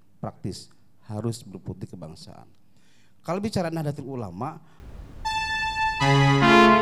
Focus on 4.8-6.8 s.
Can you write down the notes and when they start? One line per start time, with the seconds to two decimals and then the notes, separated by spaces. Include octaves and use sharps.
5.25 A5
6.00 C#3 G#4 B5
6.42 A3 F4